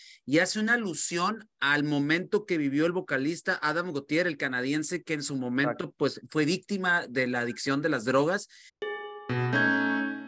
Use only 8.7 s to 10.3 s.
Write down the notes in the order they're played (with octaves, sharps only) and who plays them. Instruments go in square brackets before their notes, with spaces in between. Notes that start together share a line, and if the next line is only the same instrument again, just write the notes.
[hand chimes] G#4
[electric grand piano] B2
[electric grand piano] A3 C#4 D#4 [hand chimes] G6 G#6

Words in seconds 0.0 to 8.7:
y hace una alusión al momento que vivió el vocalista Adam Gautier, el canadiense, que en su momento pues fue víctima de la adicción de las drogas